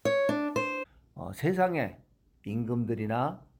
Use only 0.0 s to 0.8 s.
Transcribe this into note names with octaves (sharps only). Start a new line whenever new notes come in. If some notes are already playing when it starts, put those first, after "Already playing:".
C#5
D4
C5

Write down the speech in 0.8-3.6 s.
어, 세상의 임금들이나